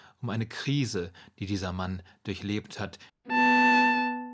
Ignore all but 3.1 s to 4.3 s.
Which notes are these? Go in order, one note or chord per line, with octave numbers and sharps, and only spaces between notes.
B3 A5